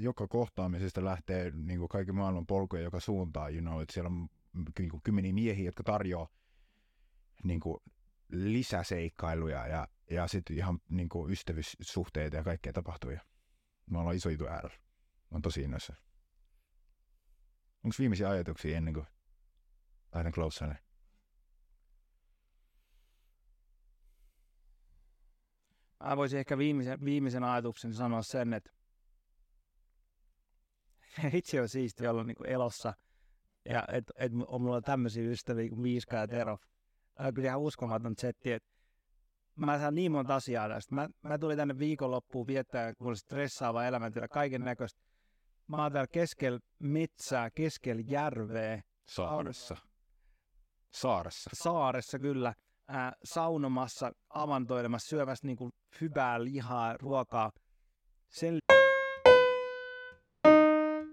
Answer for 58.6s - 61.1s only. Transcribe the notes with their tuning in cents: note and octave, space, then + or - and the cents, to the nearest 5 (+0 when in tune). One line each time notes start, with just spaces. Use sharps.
C5 +45
B4 +25
D#4 -15